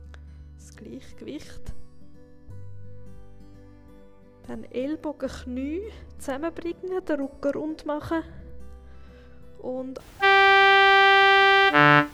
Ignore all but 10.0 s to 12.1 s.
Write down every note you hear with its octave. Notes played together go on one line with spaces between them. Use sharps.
G4
D3